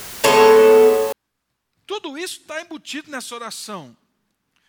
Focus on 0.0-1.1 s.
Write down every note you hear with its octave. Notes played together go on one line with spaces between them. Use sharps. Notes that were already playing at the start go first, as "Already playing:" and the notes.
A2 G#3 B3 A4 C#5